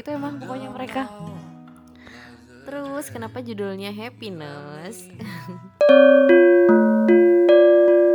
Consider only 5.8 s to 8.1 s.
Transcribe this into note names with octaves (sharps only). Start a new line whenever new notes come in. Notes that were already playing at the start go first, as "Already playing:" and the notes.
D5
C4 C#5
F4
A3
F4
F4 D5
F4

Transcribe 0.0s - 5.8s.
itu emang pokoknya mereka. Terus kenapa judulnya happiness